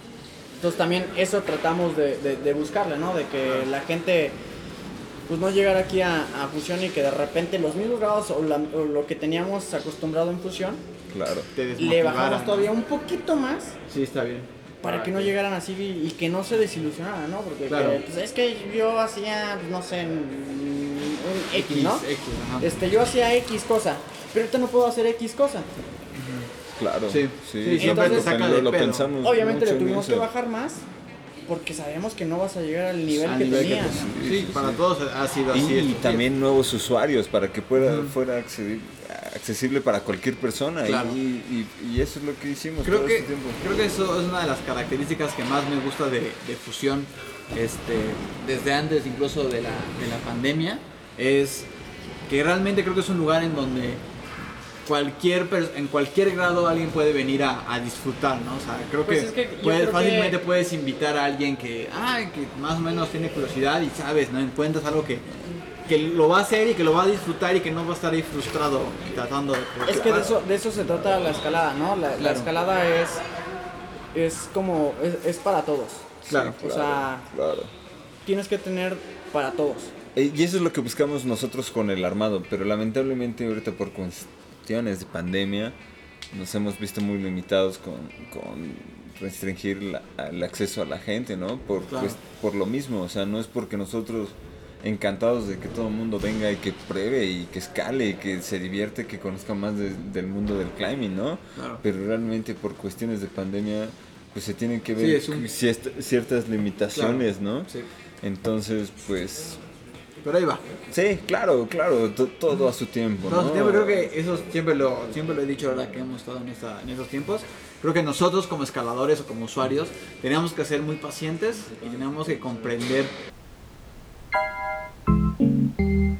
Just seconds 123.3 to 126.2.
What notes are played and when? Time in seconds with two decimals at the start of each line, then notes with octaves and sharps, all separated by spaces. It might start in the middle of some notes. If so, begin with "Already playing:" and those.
124.32 D#5 G5 B5 F6 G#6 C7
125.07 C2 E3 G#3 C6 E6
125.40 C#3 G#3 A#3 C#4
125.79 D#2 G3 G4 C7